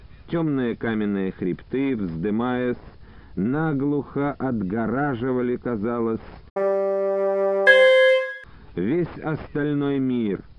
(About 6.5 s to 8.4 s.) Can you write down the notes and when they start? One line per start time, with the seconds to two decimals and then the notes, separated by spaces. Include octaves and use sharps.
6.57 G3
7.67 C5 G#6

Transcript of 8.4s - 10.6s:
весь остальной мир,